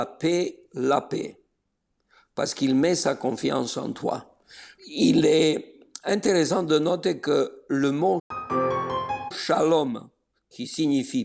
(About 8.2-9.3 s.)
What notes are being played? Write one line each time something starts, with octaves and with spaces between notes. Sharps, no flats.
D#6
F1 F2 C3 D6
C#6
C6
G#5